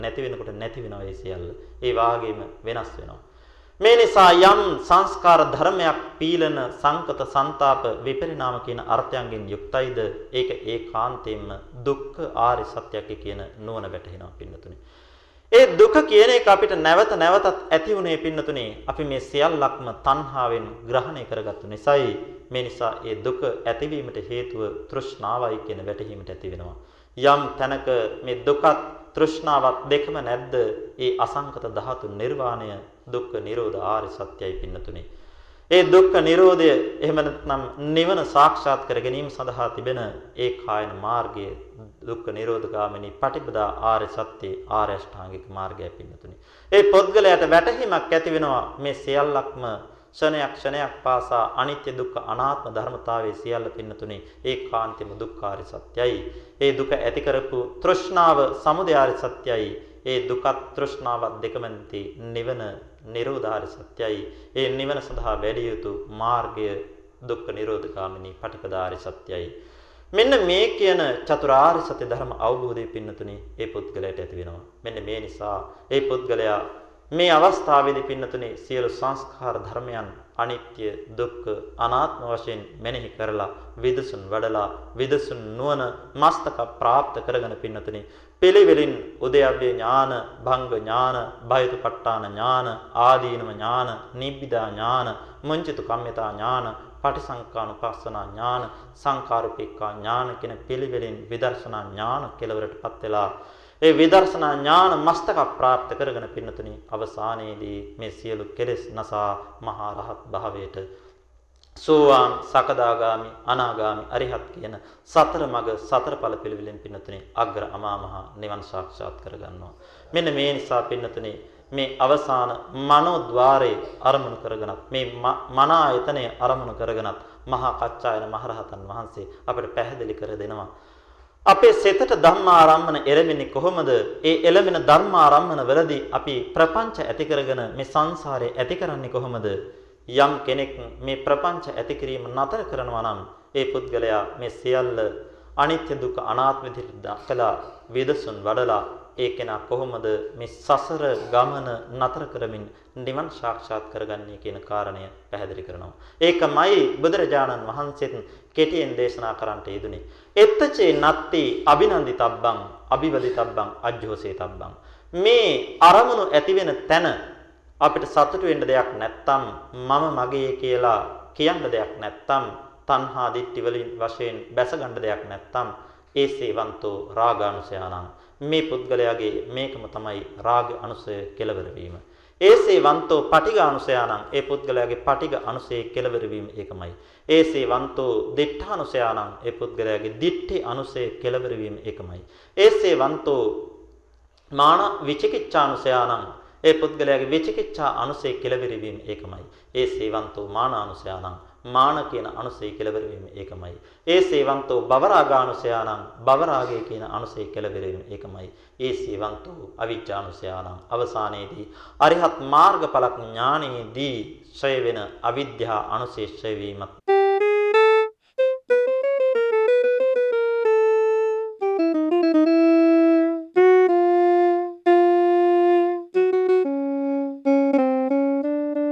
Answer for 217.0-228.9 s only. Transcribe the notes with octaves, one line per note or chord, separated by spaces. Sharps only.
G4
G#4
A4
C5
B4
C5
C#5
C5
A#4
A4
B4
B4
C5
B4
A#4
A4
G4
E4
D#4
F4
E4
D#4
E4
F#4
F4
F4
F#4
F#4
F#4
C#4
C#4
C#4
C4
C#4
D4
D4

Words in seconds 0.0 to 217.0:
නැති වෙනකොට නැති වෙනවා ඒ සියල්ල. ඒ වාගේම වෙනස් වෙනවා. මේ නිසා යම් සංස්කාර ධර්මයක් පීලන සංකත ਸੰతాප විපරිණාම කියන අර්ථයන්ගෙන් යුක්තයිද ඒක ඒකාන්තයෙන්ම දුක්ඛ ආර්ය සත්‍යයක් කියන නුවණ වැටහෙනවා පින්නතුනේ. ඒ දුක කියන එක අපිට නැවත නැවතත් ඇති උනේ පින්නතුනේ අපි මේ සියල්ලක්ම තණ්හාවෙන් ග්‍රහණය කරගත්තු නිසායි මේ නිසා ඒ දුක ඇතිවීමට හේතුව තෘෂ්ණාවයි කියන වැටහීමට ඇති වෙනවා. යම් තැනක මේ දුකත් තෘෂ්ණාවත් දෙකම නැද්ද? ඒ අසංකත ධාතු නිර්වාණය දුක්ඛ නිරෝධ ආර්ය සත්‍යයි පින්නතුනේ. ඒ දුක්ඛ නිරෝධය එහෙම නැත්නම් නිවන සාක්ෂාත් කර ගැනීම සඳහා තිබෙන ඒ කායන මාර්ගය දුක්ඛ නිරෝධ ගාමිනී පටිපදා ආර්ය සත්‍ය ආර්ය අෂ්ටාංගික මාර්ගය පින්නතුනේ. ඒ පොත්ගලයට වැටහීමක් ඇති වෙනවා මේ සියල්ලක්ම ක්ෂණයක් ක්ෂණයක් පාසා අනිත්‍ය දුක්ඛ අනාත්ම ධර්මතාවයේ සියල්ල පින්නතුනේ ඒකාන්තෙම දුක්ඛාරි සත්‍යයි. ඒ දුක ඇති කරපු තෘෂ්ණාව සමුදයාරි සත්‍යයි. ඒ දුකත් තෘෂ්ණාවත් දෙකම නිවන නිරෝධාරි සත්‍යයි. ඒ නිවන සඳහා වැඩි යුතු මාර්ගය දුක්ඛ නිරෝධගාමිනී පටිපදාරි සත්‍යයි. මෙන්න මේ කියන චතුරාර්ය සත්‍ය ධර්ම අවබෝධය පින්නතුනේ ඒ පුද්ගලයාට ඇති වෙනවා. මෙන්න මේ නිසා ඒ පුද්ගලයා මේ අවස්ථාවේදී පින්නතුනේ සියලු සංස්කාර ධර්මයන් අනිත්‍ය දුක්ඛ අනාත්ම වශයෙන් මෙනෙහි කරලා විදසුන් වඩලා විදසුන් නුවණ මස්තක ප්‍රාප්ත කරගෙන පින්නතුනේ පිළිවෙලින් උදයබ්බේ ඥාන භංග ඥාන බයතුපට්ඨාන ඥාන ආදීනම ඥාන නිබ්බිදා ඥාන මුංචිතු කම්මිතා ඥාන පටිසංකානුපස්සනා ඥාන සංකාරුපිකා ඥාන කියන පිළිවෙලින් විදර්ශනා ඥාන කෙලවරටපත් වෙලා ඒ විදර්ශනා ඥාන මස්තක ප්‍රාප්ත කරගෙන පින්නතුනි අවසානයේදී මේ සියලු කෙලෙස් නසා මහා රහත් භාවයට සෝවාන් සකදාගාමි අනාගාමි අරිහත් කියන සතර මග සතර ඵල පිළිවිලෙන් පින්නතුනි අග්‍ර අමා මහ නිවන් සාක්ෂාත් කරගන්නවා. මෙන්න මේ නිසා පින්නතුනි මේ අවසාන මනෝද්වාරයේ අරමුණු කරගෙනත් මේ මන ආයතනයේ අරමුණු කරගෙනත් මහා කච්චායන මහරහතන් වහන්සේ අපිට පැහැදිලි කර දෙනවා. අපේ සිතට ධම්මාරම්මන එළෙමින්නේ කොහොමද? ඒ එළෙමෙන ධර්මාරම්මන වලදී අපි ප්‍රපංච ඇති කරගෙන මේ සංසාරේ ඇති කරන්නේ කොහොමද? යම් කෙනෙක් මේ ප්‍රපංච ඇති කිරීම නතර කරනවා නම් ඒ පුද්ගලයා මේ සියල්ල අනිත්‍ය දුක්ඛ අනාත්ම විදිහට දක්කලා වේදසුන් වඩලා ඒ කෙනා කොහොමද මේ සසර ගමන නතර කරමින් නිවන් සාක්ෂාත් කරගන්නේ කියන කාරණය පැහැදිලි කරනවා. ඒකමයි බුදුරජාණන් වහන්සේත් කෙටියෙන් දේශනා කරන්නට යෙදුනේ. එත්තචේ නත්ති අභිනන්දිතබ්බං අභිවදිතබ්බං අජ්ජෝසේතබ්බං මේ අරමුණු ඇති වෙන තැන අපිට සතුටු වෙන්න දෙයක් නැත්තම් මම මගේ කියලා කියන්න දෙයක් නැත්තම් තණ්හා දිට්ඨි වලින් වශයෙන් බැස ගන්න දෙයක් නැත්තම් ඒ සේවන්තෝ රාගානුසයානං මේ පුද්ගලයාගේ මේකම තමයි රාග අනුසය කෙලවර වීම. ඒසේ වන්තෝ පටිඝානුසයානං ඒ පුද්ගලයාගේ පටිඝ අනුසය කෙලවර වීම ඒකමයි. ඒසේ වන්තෝ දිඨානුසයානං ඒ පුද්ගලයාගේ දිඨි අනුසය කෙලවර වීම ඒකමයි. ඒසේ වන්තෝ මාන විචිකිච්ඡානුසයානං ඒ පුද්ගලයාගේ විචිකිච්ඡා අනුසය කෙලවර වීම ඒකමයි. ඒසේ වන්තෝ මානානුසයානං මාන කියන අනුසය කෙලවර වීම ඒකමයි. ඒ සේවන්තෝ බවරාගානුසයානං බවරාගය කියන අනුසය කෙලවර වීම ඒකමයි. ඒ සේවන්තෝ අවිජ්ජානුසයානං අවසානයේදී අරිහත් මාර්ගඵල ඥානයේදී ඡය වෙන අවිද්‍යා අනුසය ඡය වීමත්